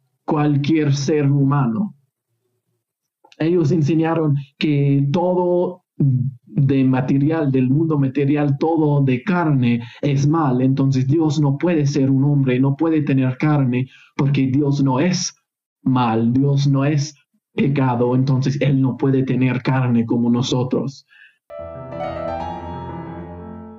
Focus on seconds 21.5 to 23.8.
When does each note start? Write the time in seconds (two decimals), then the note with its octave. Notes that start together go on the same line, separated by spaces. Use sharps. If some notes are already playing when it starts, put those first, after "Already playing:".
Already playing: D5 E5
21.59 E2
21.75 C3
21.92 E3 D5 E5
22.00 F#5
22.03 E2 D#5 F5
22.16 D5 E5
22.25 E2 G5 A5
22.40 F2 G#5 A#5
22.57 F2
22.73 C3
22.89 E3
23.06 F2
23.21 F2
23.38 A3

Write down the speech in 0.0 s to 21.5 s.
cualquier ser humano. Ellos enseñaron que todo de material, del mundo material, todo de carne es mal. Entonces Dios no puede ser un hombre, no puede tener carne, porque Dios no es mal, Dios no es pecado, entonces Él no puede tener carne como nosotros.